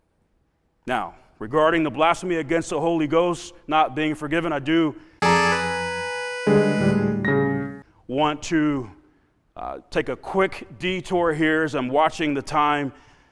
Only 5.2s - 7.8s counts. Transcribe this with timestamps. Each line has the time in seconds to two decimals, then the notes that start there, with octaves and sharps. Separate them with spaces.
5.22 F2 G#4 A4 D5 G#5 A#5
5.52 B4
6.47 D3 G3 G#3 G#4 A4
6.78 D2 A2 G3
7.25 C#3 A#6